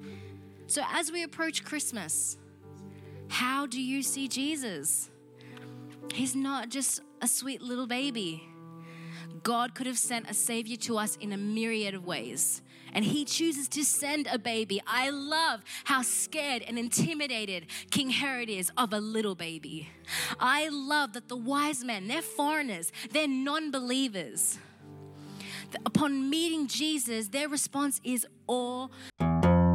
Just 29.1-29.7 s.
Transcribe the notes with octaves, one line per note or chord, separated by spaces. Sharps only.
E2
F2